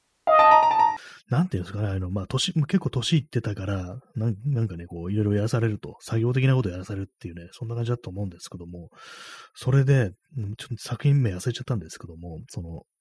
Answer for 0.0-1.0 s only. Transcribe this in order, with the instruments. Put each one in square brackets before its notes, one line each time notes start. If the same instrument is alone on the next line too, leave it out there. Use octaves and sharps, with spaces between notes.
[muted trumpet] D#5 [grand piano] F5
[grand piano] A5
A#5
A#5
A5
A#5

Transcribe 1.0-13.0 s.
なんていうんですかね、あの、まあ、年、結構年いってたから、なんなんかね、こう、いろいろやらされると、作業的なことやらされるっていうね、そんな感じだと思うんですけども、それで、ちょっと作品名忘れちゃったんですけども、その、